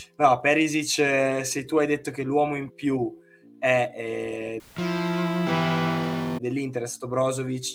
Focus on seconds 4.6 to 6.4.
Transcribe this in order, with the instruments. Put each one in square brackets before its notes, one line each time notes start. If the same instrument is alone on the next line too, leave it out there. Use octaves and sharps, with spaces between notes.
[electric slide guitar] F3 [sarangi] E4
[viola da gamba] E3 [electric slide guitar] B3 G4